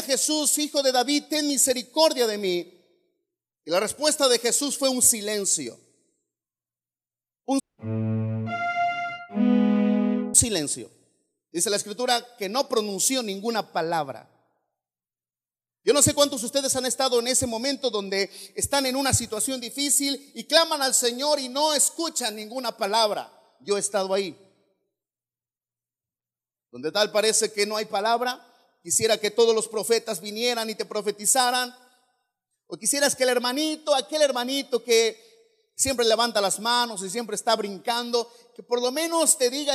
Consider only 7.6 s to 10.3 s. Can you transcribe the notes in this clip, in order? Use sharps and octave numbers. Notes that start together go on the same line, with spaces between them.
A2
F5
G#3 B3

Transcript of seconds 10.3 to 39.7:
silencio. Dice la escritura que no pronunció ninguna palabra. Yo no sé cuántos de ustedes han estado en ese momento donde están en una situación difícil y claman al Señor y no escuchan ninguna palabra. Yo he estado ahí. Donde tal parece que no hay palabra. Quisiera que todos los profetas vinieran y te profetizaran. O quisieras que el hermanito, aquel hermanito que siempre levanta las manos y siempre está brincando, que por lo menos te diga